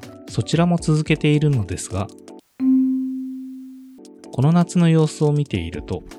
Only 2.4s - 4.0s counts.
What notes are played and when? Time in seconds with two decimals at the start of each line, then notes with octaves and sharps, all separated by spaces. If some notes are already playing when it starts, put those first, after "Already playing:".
2.60 C4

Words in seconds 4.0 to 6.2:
この夏の様子を見ていると、